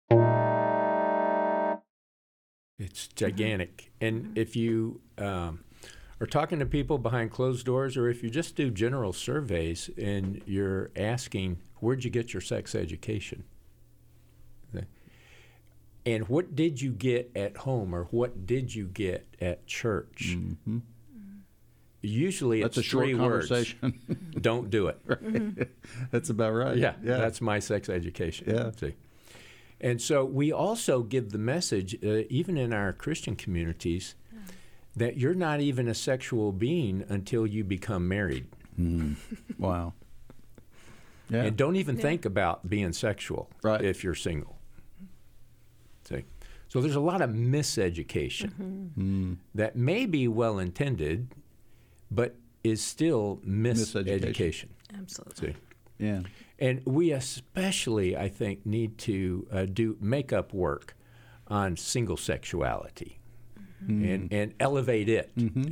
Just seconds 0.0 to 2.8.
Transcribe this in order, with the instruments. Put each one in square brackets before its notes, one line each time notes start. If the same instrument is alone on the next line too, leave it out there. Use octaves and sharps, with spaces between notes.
[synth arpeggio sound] A#2 [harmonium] G3 A3 D#4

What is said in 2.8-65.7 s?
It's gigantic. And if you um, are talking to people behind closed doors, or if you just do general surveys and you're asking, where'd you get your sex education? And what did you get at home, or what did you get at church? Mm-hmm. Usually that's it's a short three conversation. words. Don't do it. right. mm-hmm. That's about right. Yeah, yeah, that's my sex education. Yeah. See? And so we also give the message, uh, even in our Christian communities, that you're not even a sexual being until you become married. Mm. wow. Yeah. And don't even yeah. think about being sexual right. if you're single. See? So there's a lot of miseducation mm-hmm. mm. that may be well intended, but is still miseducation. Absolutely. See? Yeah. And we especially, I think, need to uh, do makeup work on single sexuality mm-hmm. and, and elevate it mm-hmm.